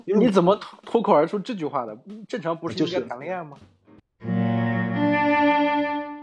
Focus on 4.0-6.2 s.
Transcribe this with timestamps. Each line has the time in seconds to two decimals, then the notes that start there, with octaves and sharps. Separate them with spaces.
4.24 A#2 F#3
4.97 D4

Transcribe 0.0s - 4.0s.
你怎么脱脱口而出这句话的？正常不是就是应该谈恋爱吗？